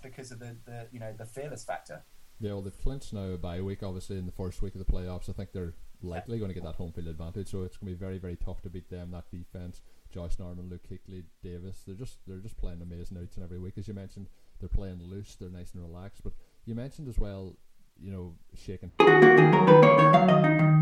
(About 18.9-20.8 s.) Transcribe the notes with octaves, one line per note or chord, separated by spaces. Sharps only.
G#4
D#3 F#4
A#3 F#4
D#3 G#4
F#3 A#4
D#3 B4
A#3 C#5
D#3 C#5
F#3 F5
D#3 D#5
D#4
D#3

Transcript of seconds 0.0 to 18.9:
because of the, the you know the fearless factor. Yeah, well, they've clinched now a bye week, obviously, in the first week of the playoffs. I think they're likely going to get that home field advantage, so it's going to be very, very tough to beat them. That defense, Josh Norman, Luke Kuechly, Davis, they're just they're just playing amazing each and every week. As you mentioned, they're playing loose, they're nice and relaxed. But you mentioned as well, you know, shaking